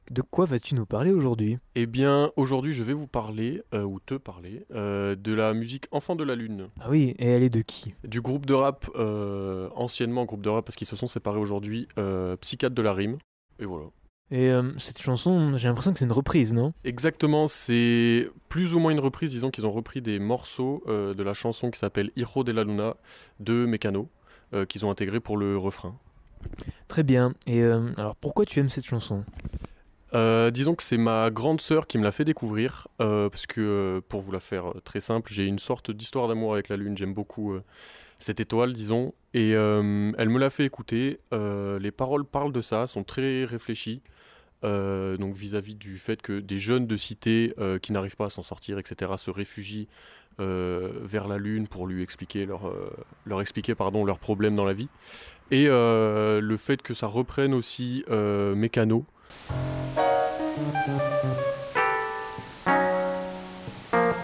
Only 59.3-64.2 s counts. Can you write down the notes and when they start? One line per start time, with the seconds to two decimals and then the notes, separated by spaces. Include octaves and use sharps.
59.49 F1
59.96 D#4 A#4 C#5 D#5 F5 F#5
60.39 D#4
60.57 D3
60.75 G5
60.87 C#3
60.99 D5
61.11 D5
61.23 C3
61.38 C#5
61.75 G4 A4 B4
62.67 F#3 C#4 D#4
63.93 F3 A#3